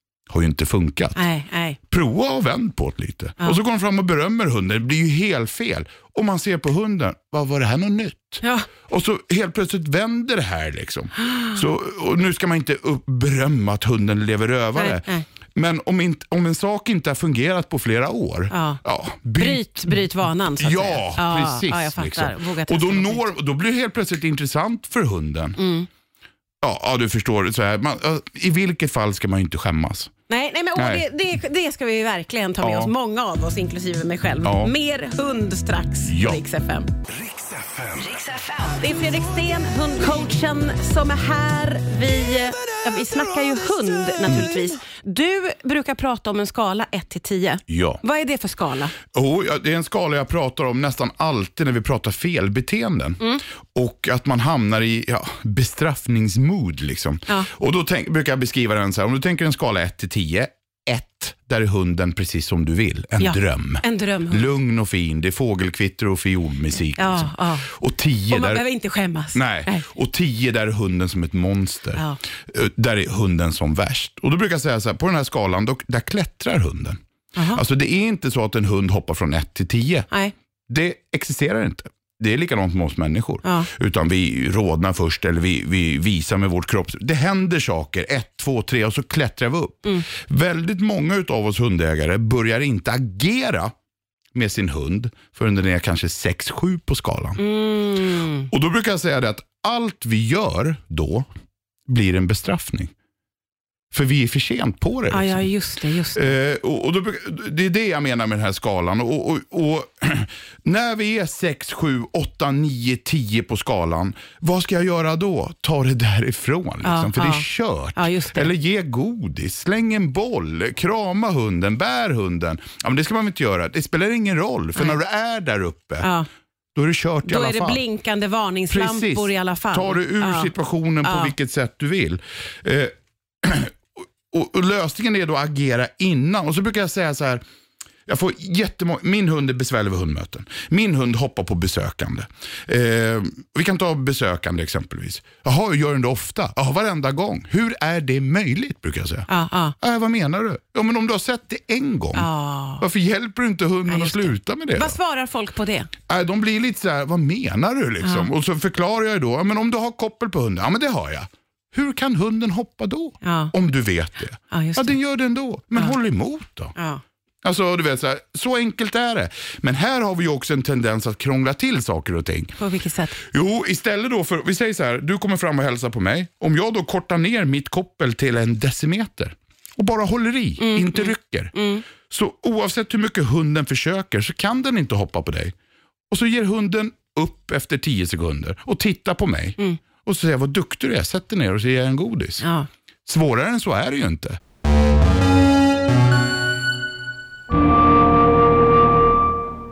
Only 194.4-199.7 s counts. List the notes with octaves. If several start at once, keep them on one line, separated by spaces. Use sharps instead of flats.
D2
F#2
C#4
B2
F#6
D#1 E2 A#3 D4 D6